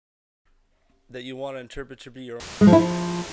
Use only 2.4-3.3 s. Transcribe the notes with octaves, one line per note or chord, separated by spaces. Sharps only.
G#3
F3
E4
F3